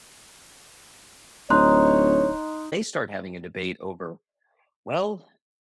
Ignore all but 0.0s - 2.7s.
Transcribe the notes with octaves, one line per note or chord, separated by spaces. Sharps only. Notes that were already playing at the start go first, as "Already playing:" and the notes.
D1 D#4 C#5 C6 F#6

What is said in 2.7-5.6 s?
they start having a debate over well,